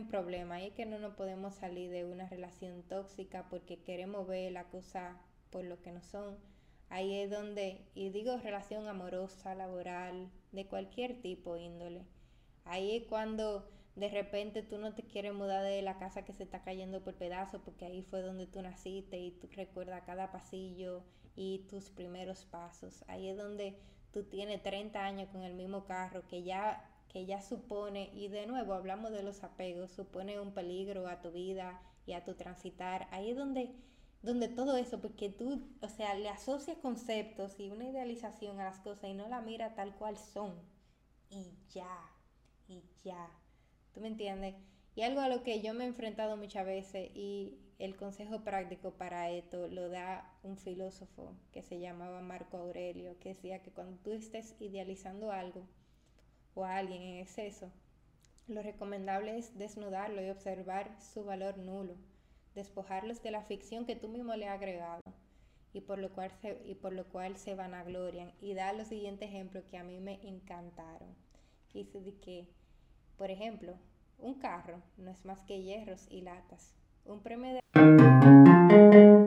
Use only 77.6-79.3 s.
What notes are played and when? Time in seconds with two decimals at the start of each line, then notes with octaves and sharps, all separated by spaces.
77.76 D#3
77.99 C3
78.22 C#3
78.46 F3
78.70 G#3
78.92 G#3